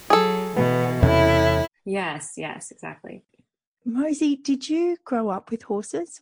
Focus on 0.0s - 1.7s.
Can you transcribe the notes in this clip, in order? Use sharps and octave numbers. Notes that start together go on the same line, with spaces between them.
F#3 G#4 A4
B2 E3 B3
E2 A2 C3 C#4 E4